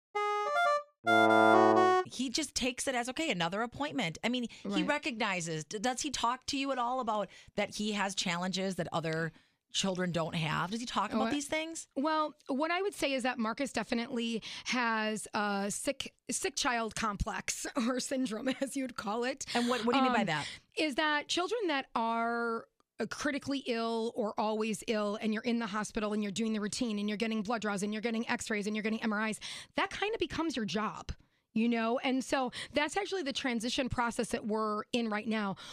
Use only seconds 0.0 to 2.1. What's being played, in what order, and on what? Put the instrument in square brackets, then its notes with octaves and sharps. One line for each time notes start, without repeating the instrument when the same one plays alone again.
[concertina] G#4
D5
F5
D5
[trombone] A2 [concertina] F5
[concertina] F5
F#4
F#4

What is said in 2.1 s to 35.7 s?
He just takes it as okay, another appointment. I mean, he recognizes. Does he talk to you at all about that he has challenges that other children don't have? Does he talk about these things? Well, what I would say is that Marcus definitely has a sick sick child complex or syndrome, as you'd call it. And what what do you mean by Um, that? Is that children that are critically ill or always ill and you're in the hospital and you're doing the routine and you're getting blood draws and you're getting x-rays and you're getting MRIs that kind of becomes your job you know? And so that's actually the transition process that we're in right now.